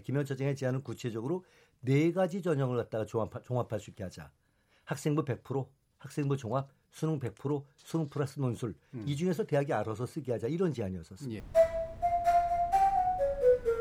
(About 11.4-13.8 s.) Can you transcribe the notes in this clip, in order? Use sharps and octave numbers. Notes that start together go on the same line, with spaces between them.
E5
F5
F5
F5
G5
F#5
C#5
B4
A#4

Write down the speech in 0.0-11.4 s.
김현 처장의 제안은 구체적으로 네 가지 전형을 갖다가 종합, 종합할 수 있게 하자. 학생부 100%, 학생부 종합, 수능 100%, 수능 플러스 논술 음. 이 중에서 대학이 알아서 쓰게 하자 이런 제안이었었습니다.